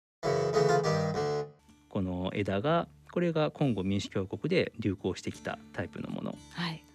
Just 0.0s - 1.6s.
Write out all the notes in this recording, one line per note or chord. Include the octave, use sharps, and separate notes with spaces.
F#2 C#3 E3
D2 C#3 E3 D#4
F4
G2 D#3 G4
D2 D3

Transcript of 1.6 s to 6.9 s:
この枝がこれがコンゴ民主共和国で流行してきたタイプのもの。はい。